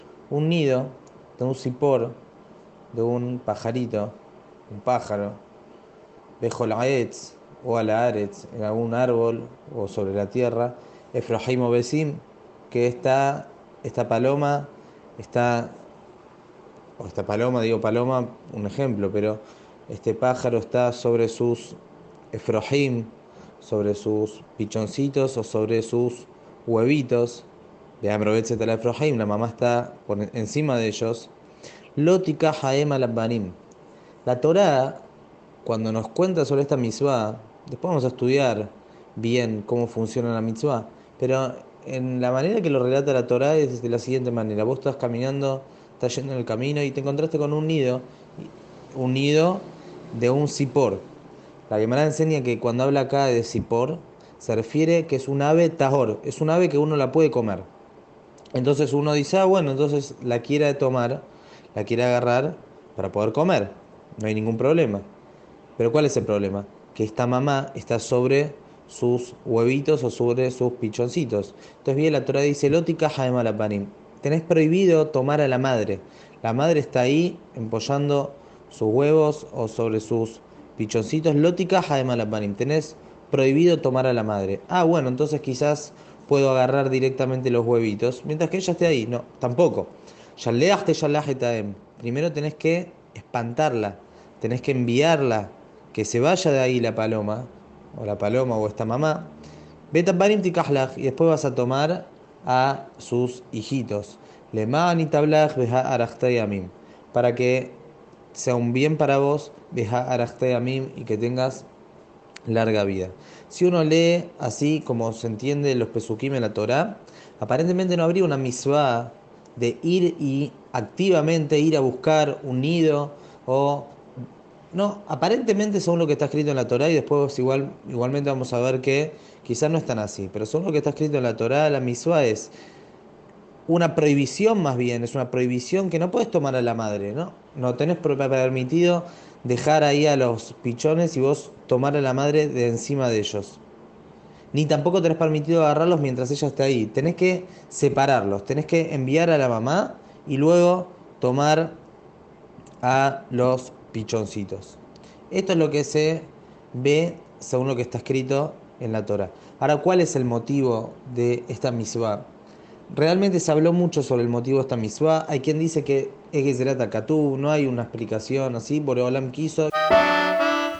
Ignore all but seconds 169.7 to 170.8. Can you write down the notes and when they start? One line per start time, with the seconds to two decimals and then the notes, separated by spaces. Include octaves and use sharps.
169.74 D#5 G5
169.90 F#3 D4 E5 A5
170.39 D4 E4